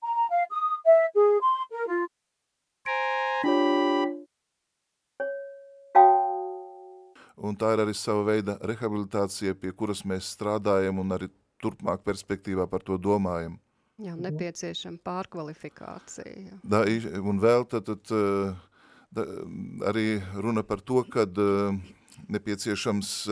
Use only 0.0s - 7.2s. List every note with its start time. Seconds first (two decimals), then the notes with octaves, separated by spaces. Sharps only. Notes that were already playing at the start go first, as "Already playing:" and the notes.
0.03 A#5
0.30 F5
0.51 D#6
0.85 E5
1.14 G#4
1.41 C6
1.71 A#4
1.87 F4
2.86 C5 G#5 A#5 D7
3.44 D4 F4 G4 C#5 B5
5.20 C#5
5.95 F#4 C#5 F5 G5 A5 D#6